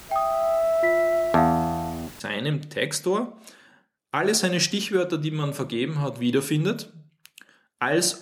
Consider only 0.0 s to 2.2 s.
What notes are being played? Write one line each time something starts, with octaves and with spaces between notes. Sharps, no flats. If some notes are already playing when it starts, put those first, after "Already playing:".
E5 G5 D#6
F4 B6
E2 F5 A5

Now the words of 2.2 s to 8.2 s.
seinem Textstore, alle seine Stichwörter, die man vergeben hat, wiederfindet, als